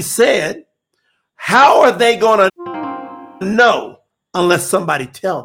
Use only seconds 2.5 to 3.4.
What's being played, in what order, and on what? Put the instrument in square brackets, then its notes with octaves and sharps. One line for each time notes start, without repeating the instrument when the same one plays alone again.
[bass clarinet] F4
[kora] C4
[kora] A#3 [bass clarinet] D#4
[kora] C4 [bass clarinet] C#4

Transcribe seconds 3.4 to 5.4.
know unless somebody tell